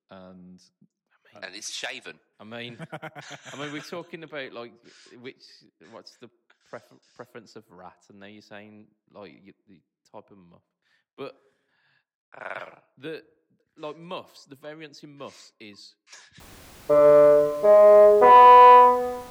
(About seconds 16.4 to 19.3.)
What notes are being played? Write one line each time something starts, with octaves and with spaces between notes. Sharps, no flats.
D3
G#3
B3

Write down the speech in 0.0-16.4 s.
And And it's shaven. I mean, I mean, we're talking about like which what's the prefer- preference of rat, and now you're saying like you, the type of muff. But the like muffs, the variance in muffs is